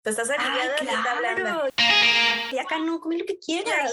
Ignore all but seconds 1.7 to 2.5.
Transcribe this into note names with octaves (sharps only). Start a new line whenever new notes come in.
A#3
G#4
A#3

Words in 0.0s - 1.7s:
Tú estás aliviada de dieta blanda.